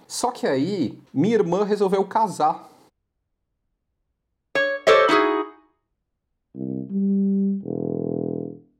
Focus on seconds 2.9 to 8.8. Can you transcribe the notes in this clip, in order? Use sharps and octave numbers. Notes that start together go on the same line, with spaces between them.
C#5
G4 A4 C5 C#5 D#5
D#4 E4 F#4 G#4
C2
G3
E1